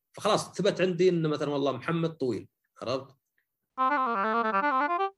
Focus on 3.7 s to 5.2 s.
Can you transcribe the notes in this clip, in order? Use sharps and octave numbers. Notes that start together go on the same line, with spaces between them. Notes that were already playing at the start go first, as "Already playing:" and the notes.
C4
D4
C4
A#3
G3
A3
A#3
A3
G3
D4
C4
D4
F4
G4